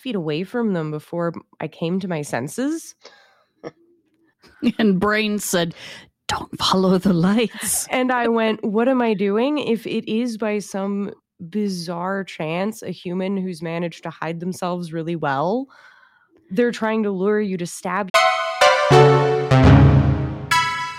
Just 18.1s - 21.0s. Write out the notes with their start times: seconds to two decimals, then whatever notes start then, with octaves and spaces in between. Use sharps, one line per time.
18.14 E5 F#5 C6 D#6 C#7
18.61 C5 D5 F#5 B5 D6 F6
18.91 C#3 F#4 A4
19.51 C3
19.63 D#2 G#2 C#3
20.51 B5 E6 G#6 C#7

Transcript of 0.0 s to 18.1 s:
feet away from them before i came to my senses and Brain said, "Don't follow the lights." and i went what am i doing if it is by some bizarre chance a human who's managed to hide themselves really well they're trying to lure you to stab